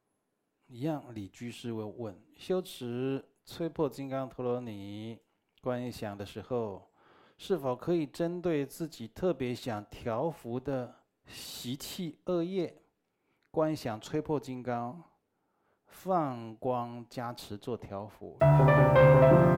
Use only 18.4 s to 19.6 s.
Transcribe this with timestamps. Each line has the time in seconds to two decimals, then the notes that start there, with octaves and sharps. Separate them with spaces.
18.41 D2 E5
18.59 C3
18.68 D5
18.78 C3
18.96 D2 C5
19.14 C3
19.22 E5
19.31 F3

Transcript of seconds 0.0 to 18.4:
一样，李居士会问：修持摧破金刚陀罗尼观想的时候，是否可以针对自己特别想调伏的习气恶业，观想吹破金刚？放光加持做调伏。